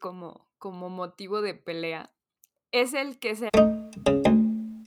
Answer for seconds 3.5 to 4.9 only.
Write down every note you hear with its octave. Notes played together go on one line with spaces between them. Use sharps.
A3 D#4
C#3
D2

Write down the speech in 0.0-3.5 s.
como, como motivo de pelea es el que se